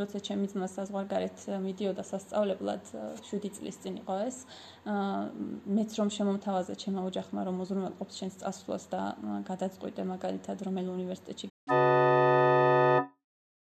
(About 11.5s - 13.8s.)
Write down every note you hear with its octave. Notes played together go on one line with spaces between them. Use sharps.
C#3 F#4 B4 D#5 A5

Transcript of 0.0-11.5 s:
როცა ჩემი ძმა საზღვარგარეთ მიდიოდა სასწავლებლად 7 წლის წინ იყო ეს მეც რომ შემომთავაზა ჩემო ოჯახმა რომ უზრუნველყოფს შენს წასვლას და გადაწყვიტე მაგალითად რომელ უნივერსიტეტში